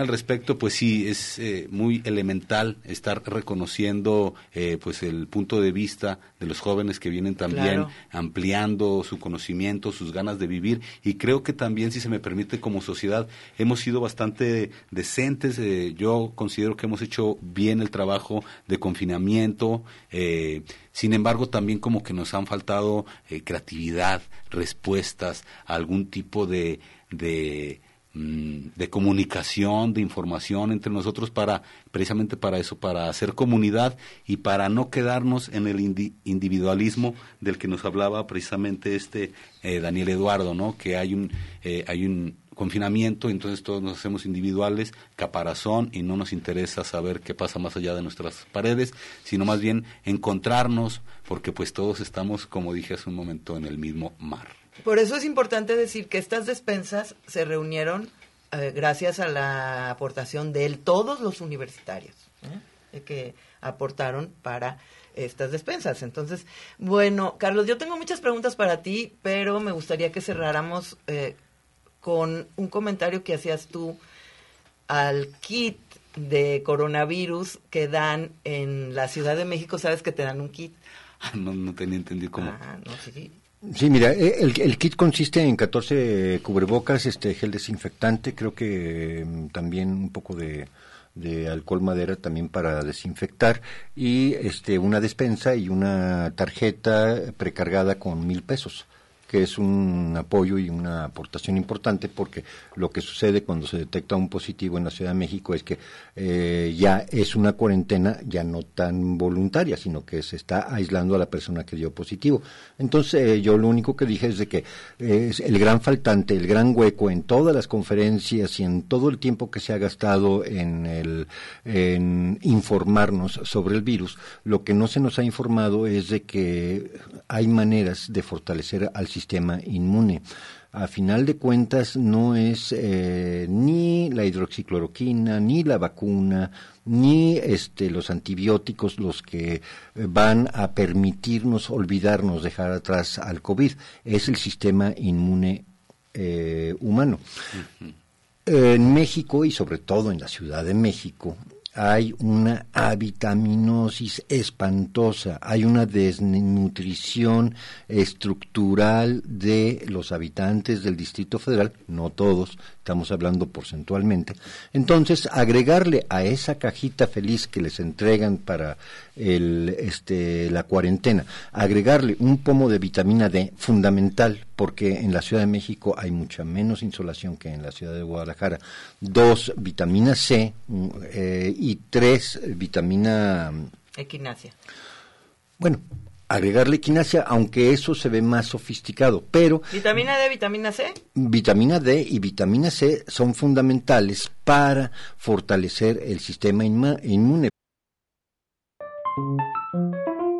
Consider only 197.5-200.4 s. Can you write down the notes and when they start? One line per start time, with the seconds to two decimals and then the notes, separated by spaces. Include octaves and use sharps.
198.81 D5
199.05 C6
199.17 C#3
199.39 A5
199.55 E6
199.74 F3
199.93 C#5
200.07 E4
200.19 F4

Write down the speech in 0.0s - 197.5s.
al respecto, pues sí, es eh, muy elemental estar reconociendo eh, pues el punto de vista de los jóvenes que vienen también ampliando su conocimiento, sus ganas de vivir y creo que también, si se me permite, como sociedad hemos sido bastante decentes. Eh, yo considero que hemos hecho bien el trabajo de confinamiento, eh, sin embargo también como que nos han faltado eh, creatividad, respuestas, algún tipo de, de, mm, de comunicación, de información entre nosotros para, precisamente para eso, para hacer comunidad y para no quedarnos en el individualismo del que nos hablaba precisamente este eh, Daniel Eduardo, ¿no? Que hay un, hay un, confinamiento, entonces todos nos hacemos individuales, caparazón, y no nos interesa saber qué pasa más allá de nuestras paredes, sino más bien encontrarnos, porque pues todos estamos, como dije hace un momento, en el mismo mar. Por eso es importante decir que estas despensas se reunieron eh, gracias a la aportación de él, todos los universitarios, ¿eh? que aportaron para estas despensas. Entonces, bueno, Carlos, yo tengo muchas preguntas para ti, pero me gustaría que cerráramos eh, con un comentario que hacías tú al kit de coronavirus que dan en la Ciudad de México, sabes que te dan un kit. Ah, no, no tenía entendido cómo. Ah, no, sí. Sí, mira, eh, el, kit consiste en 14 cubrebocas, este gel desinfectante, creo que mm, también un poco de, de alcohol madera también para desinfectar y este una despensa y una tarjeta precargada con mil pesos que es un apoyo y una aportación importante porque lo que sucede cuando se detecta un positivo en la Ciudad de México es que eh, ya es una cuarentena ya no tan voluntaria, sino que se está aislando a la persona que dio positivo. Entonces eh, yo lo único que dije es de que eh, el gran faltante, el gran hueco en todas las conferencias y en todo el tiempo que se ha gastado en, el, en informarnos sobre el virus, lo que no se nos ha informado es de que hay maneras de fortalecer al sistema inmune a final de cuentas no es eh, ni la hidroxicloroquina, ni la vacuna, ni este, los antibióticos los que van a permitirnos olvidarnos, dejar atrás al COVID. Es el sistema inmune eh, humano. En México y sobre todo en la Ciudad de México hay una avitaminosis espantosa, hay una desnutrición estructural de los habitantes del Distrito Federal, no todos, estamos hablando porcentualmente. Entonces, agregarle a esa cajita feliz que les entregan para el, este, la cuarentena, agregarle un pomo de vitamina D fundamental, porque en la Ciudad de México hay mucha menos insolación que en la ciudad de Guadalajara. Dos, vitamina C mm, eh, y tres, vitamina... Mm, Equinacia. Bueno, agregarle equinacia, aunque eso se ve más sofisticado, pero... ¿Vitamina D, vitamina C? Vitamina D y vitamina C son fundamentales para fortalecer el sistema inmune,